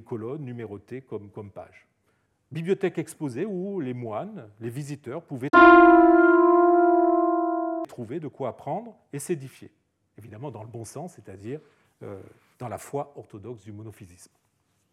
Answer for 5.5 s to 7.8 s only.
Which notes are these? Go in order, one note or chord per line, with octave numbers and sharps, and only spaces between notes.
E4 F4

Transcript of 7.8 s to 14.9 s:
trouver de quoi apprendre et s'édifier. Évidemment dans le bon sens, c'est-à-dire euh, dans la foi orthodoxe du monophysisme.